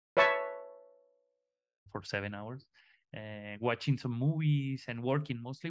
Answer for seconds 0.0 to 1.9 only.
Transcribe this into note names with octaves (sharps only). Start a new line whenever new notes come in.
B4 C#5 E5 A5 C#6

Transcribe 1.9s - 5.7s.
for seven hours. Uh, watching some movies and working, mostly